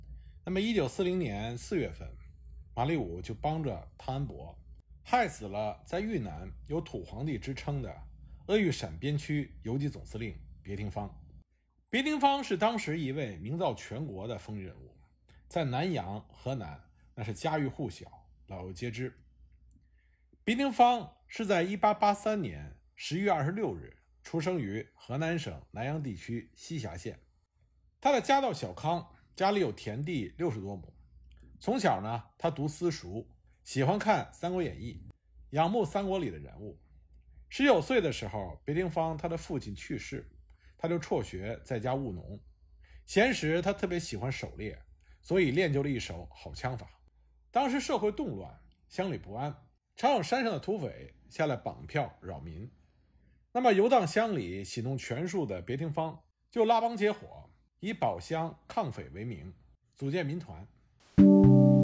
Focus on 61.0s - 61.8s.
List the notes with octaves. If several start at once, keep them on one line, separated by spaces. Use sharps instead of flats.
G3 D4
C3